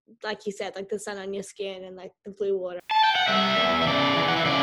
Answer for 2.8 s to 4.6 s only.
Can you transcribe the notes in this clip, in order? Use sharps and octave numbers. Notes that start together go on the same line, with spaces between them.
A5
G5
F#5
G3 E5
E2
E5
C#3 D5
E3
F#5
E5
C#3 D5